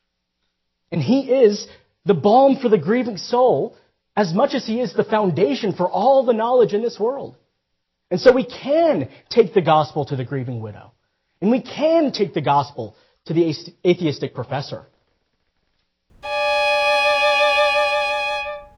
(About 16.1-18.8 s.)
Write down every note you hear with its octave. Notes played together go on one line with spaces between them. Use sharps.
D5 G#5